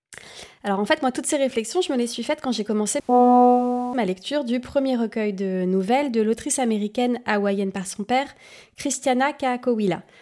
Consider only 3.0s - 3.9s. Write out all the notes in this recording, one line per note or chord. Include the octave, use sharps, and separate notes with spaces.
B3